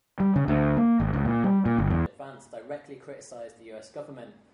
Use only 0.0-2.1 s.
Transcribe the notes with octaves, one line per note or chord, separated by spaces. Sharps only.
G3
C#3
D2
A#3
G#1
C#2
A#2
G3
A#2
G1
E2